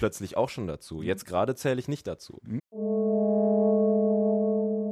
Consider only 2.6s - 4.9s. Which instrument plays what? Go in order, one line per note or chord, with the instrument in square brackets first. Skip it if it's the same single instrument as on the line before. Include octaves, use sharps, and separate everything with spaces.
[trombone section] G#3 A3